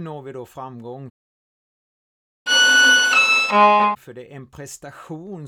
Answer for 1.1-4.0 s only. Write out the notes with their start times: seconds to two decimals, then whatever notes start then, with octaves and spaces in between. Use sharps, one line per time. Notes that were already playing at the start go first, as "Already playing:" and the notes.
2.48 F#6
3.15 E6
3.52 G#3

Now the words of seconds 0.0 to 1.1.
når vi då framgång?